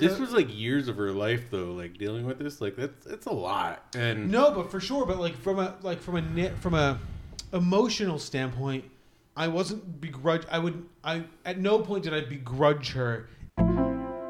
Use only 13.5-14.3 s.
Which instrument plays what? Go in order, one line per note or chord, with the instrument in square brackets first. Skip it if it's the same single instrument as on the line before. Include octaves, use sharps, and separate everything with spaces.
[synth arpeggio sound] A1 A2 F3 A3 [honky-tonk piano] E4
[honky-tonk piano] F4
C4 E4